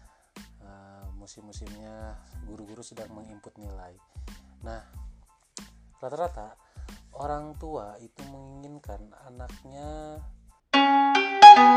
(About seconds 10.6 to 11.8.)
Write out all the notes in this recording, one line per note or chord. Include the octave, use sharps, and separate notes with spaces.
C#4
G4
G#5
B3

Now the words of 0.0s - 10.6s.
uh, musim-musimnya guru-guru sedang menginput nilai nah rata-rata orang tua itu menginginkan anaknya